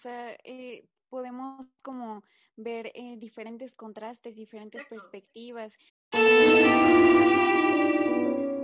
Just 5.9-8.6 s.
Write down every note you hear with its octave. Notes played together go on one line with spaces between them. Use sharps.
A#3 A4
B3
D#4
E4
D#4
E4 G4
F4
E4
F4
E4
D#4
D4
B3
C#4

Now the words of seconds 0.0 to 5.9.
sea, eh, podemos como ver eh, diferentes contrastes, diferentes perspectivas.